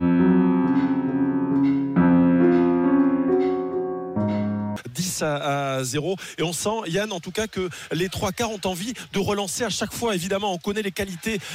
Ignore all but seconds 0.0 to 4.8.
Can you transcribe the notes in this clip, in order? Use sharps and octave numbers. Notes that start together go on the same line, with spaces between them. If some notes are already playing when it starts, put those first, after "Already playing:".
Already playing: F2
F#3
C#3
C#3
C#3
F2
F4
C#4
F#4
F#4
G#2